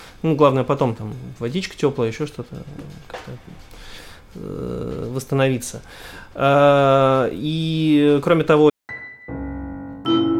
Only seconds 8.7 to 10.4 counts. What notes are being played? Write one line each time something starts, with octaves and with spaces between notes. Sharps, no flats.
B6
F#1 C2
E1
F#1 A#2 C#3 E4 E6